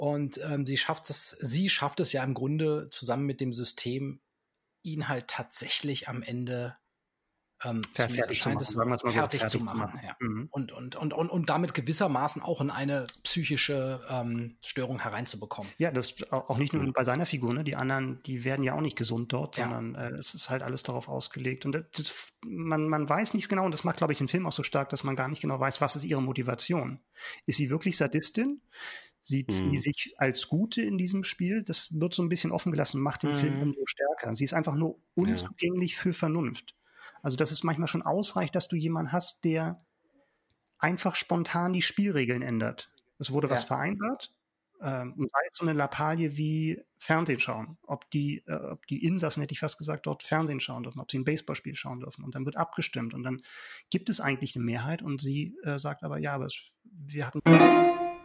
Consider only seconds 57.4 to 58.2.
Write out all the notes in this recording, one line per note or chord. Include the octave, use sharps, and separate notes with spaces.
E3
D#4
F4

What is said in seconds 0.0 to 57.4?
Und ähm, sie schafft es, sie schafft es ja im Grunde zusammen mit dem System, ihn halt tatsächlich am Ende ähm, fertig, zu machen, es, fertig, fertig zu machen. machen. Ja. Mhm. Und, und, und, und, und damit gewissermaßen auch in eine psychische ähm, Störung hereinzubekommen. Ja, das auch nicht nur bei seiner Figur, ne? Die anderen, die werden ja auch nicht gesund dort, ja. sondern äh, es ist halt alles darauf ausgelegt. Und das, man, man weiß nicht genau, und das macht, glaube ich, den Film auch so stark, dass man gar nicht genau weiß, was ist ihre Motivation. Ist sie wirklich Sadistin? Sieht mhm. sie sich als Gute in diesem Spiel? Das wird so ein bisschen offen gelassen, macht den mhm. Film umso stärker. Sie ist einfach nur unzugänglich ja. für Vernunft. Also, dass es manchmal schon ausreicht, dass du jemanden hast, der einfach spontan die Spielregeln ändert. Es wurde ja. was vereinbart. Ähm, und sei es so eine Lappalie wie Fernsehen schauen, ob die, äh, ob die Insassen, hätte ich fast gesagt, dort Fernsehen schauen dürfen, ob sie ein Baseballspiel schauen dürfen. Und dann wird abgestimmt und dann gibt es eigentlich eine Mehrheit und sie äh, sagt aber, ja, aber es, wir hatten